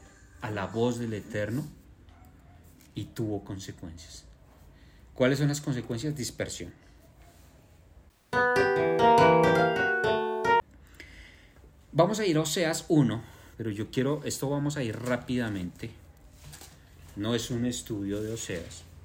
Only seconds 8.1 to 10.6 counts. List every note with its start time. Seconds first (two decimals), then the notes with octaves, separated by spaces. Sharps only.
8.33 B3
8.56 G4
8.76 E3
8.99 A#3
9.18 E3
9.43 G4
9.55 F5
9.76 F#4
10.04 A3
10.44 A#4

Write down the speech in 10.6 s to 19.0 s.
Vamos a ir a Oseas 1, pero yo quiero, esto vamos a ir rápidamente. No es un estudio de Oseas,